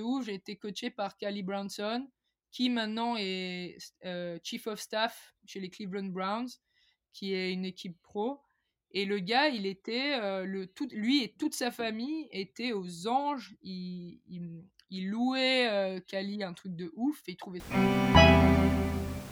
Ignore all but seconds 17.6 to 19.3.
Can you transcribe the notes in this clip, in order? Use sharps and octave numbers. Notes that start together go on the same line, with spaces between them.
C3 G3 B3 D5
E2 E5 G#5 B5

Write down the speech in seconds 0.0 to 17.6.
ouf, j'ai été coaché par Callie Brownson, qui maintenant est euh, Chief of Staff chez les Cleveland Browns, qui est une équipe pro. Et le gars, il était, le, tout, lui et toute sa famille étaient aux anges. Il, il, louait euh, Kali un truc de ouf et il trouvait